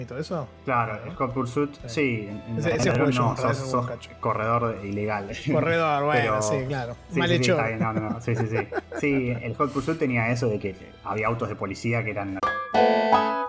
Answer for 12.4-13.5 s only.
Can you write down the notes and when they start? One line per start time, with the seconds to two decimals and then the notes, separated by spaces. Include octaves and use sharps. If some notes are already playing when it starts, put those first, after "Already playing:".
12.43 C5 D6 G#6
12.74 F2 A3 A#3 B4 F#5
13.12 C#4 B4 E5 G#5 D#6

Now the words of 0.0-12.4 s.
y todo eso. Claro, el Hot Pursuit, sí. ese, ese no, sos, corredor ilegal. Corredor, bueno, sí, claro. Mal hecho. Sí, sí, sí. Sí, el Hot Pursuit tenía eso de que había autos de policía que eran una